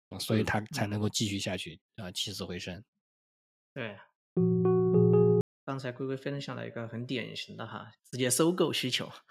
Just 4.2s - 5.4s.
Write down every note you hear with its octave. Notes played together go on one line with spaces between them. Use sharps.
A#2 F3 F#4
F#4
A#2 F3 G#4
G#4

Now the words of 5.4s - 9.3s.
刚才龟龟分享了一个很典型的哈，直接收购需求，